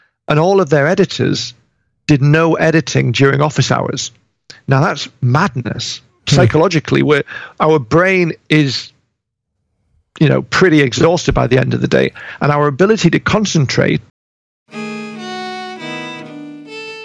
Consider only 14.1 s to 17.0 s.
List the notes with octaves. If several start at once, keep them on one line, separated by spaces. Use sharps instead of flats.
D#3 A3 G#4
F#4
D#3 B3 E4
D4
A4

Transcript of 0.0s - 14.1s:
and all of their editors did no editing during office hours. Now that's madness. Hmm. Psychologically, where our brain is, you know, pretty exhausted by the end of the day, and our ability to concentrate